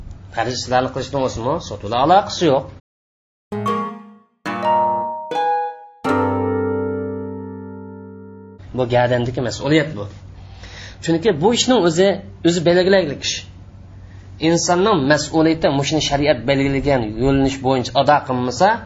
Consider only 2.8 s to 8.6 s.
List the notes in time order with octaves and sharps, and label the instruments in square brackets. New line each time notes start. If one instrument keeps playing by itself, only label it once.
[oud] A2 [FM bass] G#3
[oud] F3 A#3 G#4 [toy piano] C#6
[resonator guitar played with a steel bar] G2 A#2
[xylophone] D#5 A#5
[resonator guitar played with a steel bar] B4 G#5
[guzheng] G2 C4 [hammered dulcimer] A4 A#4 D5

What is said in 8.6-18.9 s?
Bu gadandagi mas'uliyat bu. Chunki bu ishning o'zi o'zi belgilaylik ish. Insonning mas'uliyati mushni shariat belgilagan yo'linish bo'yicha ado qilmasa